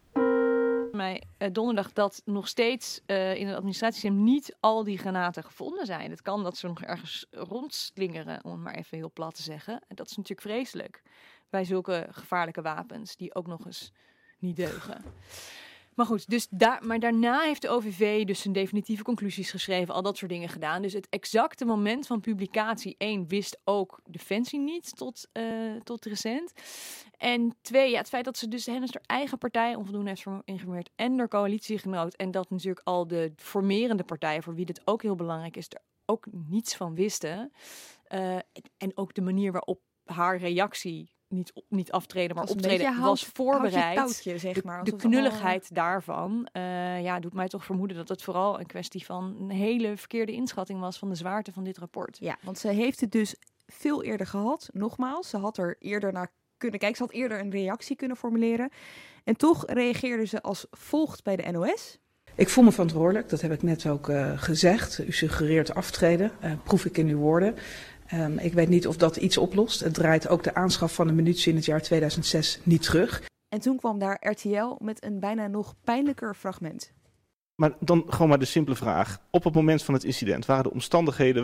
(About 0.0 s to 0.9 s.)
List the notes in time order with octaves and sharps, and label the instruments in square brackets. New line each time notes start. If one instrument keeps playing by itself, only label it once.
[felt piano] C4 B5 [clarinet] A#4